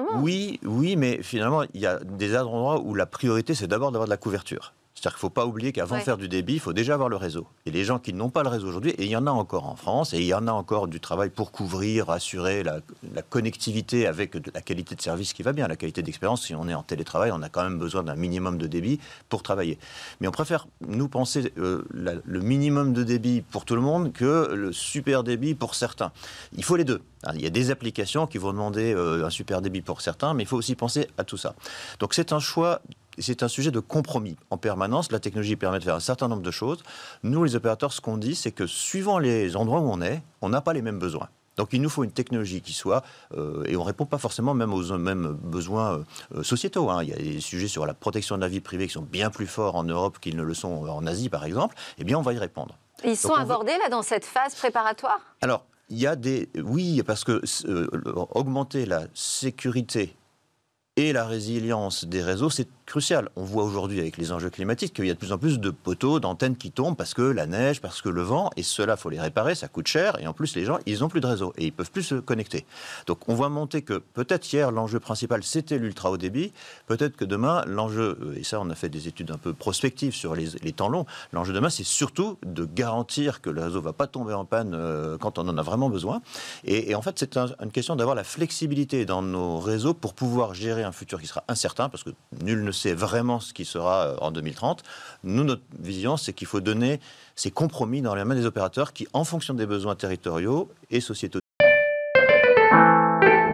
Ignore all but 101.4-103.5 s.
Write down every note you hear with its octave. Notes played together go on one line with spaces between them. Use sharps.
D5
C5
D5
B4
A4
E3 A3 C4
G4
A4